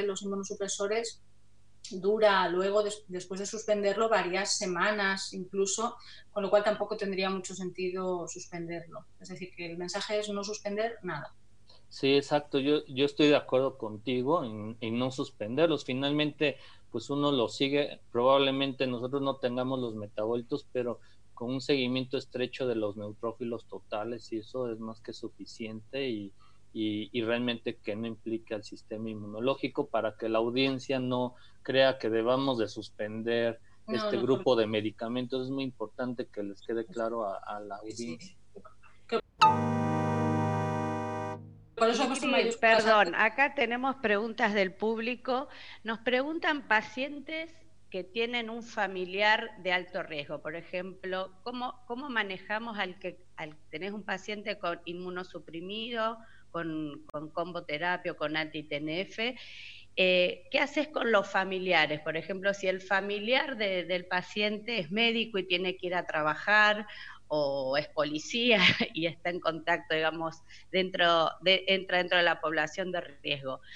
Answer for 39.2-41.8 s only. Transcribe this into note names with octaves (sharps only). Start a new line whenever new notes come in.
G#2 D#3 A#3 D#4 G4 B4 A5 D#6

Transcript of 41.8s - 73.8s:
perdón, acá tenemos preguntas del público. Nos preguntan pacientes que tienen un familiar de alto riesgo. Por ejemplo, ¿cómo, cómo manejamos al que al, tenés un paciente con inmunosuprimido con, con comboterapia o con anti-TNF. eh, ¿qué haces con los familiares? Por ejemplo, si el familiar del paciente es médico y tiene que ir a trabajar o es policía y está en contacto, digamos, dentro de, entra dentro de la población de riesgo.